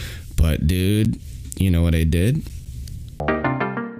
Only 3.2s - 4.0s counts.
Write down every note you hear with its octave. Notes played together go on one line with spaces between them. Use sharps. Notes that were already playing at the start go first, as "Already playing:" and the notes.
Already playing: D2
A#3 D#4 G4
C3 D4 F4
G3 F4 A4
A#3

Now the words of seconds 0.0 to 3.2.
But dude, you know what I did?